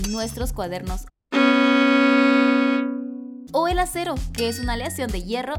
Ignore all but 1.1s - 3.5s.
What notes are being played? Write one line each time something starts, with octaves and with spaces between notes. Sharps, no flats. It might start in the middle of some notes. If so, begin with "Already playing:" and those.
B3 C#4